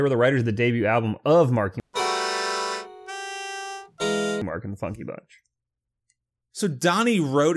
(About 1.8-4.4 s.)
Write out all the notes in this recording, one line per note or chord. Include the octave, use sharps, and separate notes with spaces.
G3 A3 F#4 G#4 A#4 B4
G4
E3 G#3 F5 A#5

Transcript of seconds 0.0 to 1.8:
were the writers of the debut album of Marky